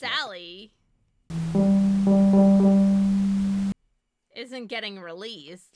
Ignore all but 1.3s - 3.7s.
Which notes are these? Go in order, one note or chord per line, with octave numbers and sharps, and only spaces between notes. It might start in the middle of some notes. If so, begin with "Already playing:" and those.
Already playing: E3
G3
G3
G3
G3